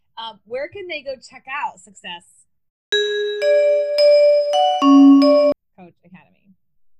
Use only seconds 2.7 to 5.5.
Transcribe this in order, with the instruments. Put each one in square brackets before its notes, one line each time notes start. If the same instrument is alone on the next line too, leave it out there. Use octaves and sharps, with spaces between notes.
[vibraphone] G#4
D5
D5
F#5
C#4
D5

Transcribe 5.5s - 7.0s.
Coach Academy?